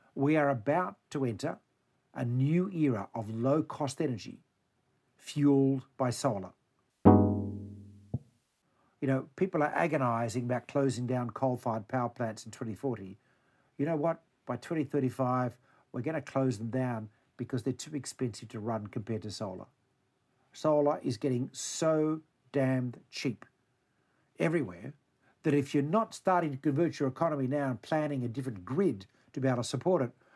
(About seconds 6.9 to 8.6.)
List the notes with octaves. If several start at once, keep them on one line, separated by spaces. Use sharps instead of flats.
G2 G#3 B3 D#4 F#4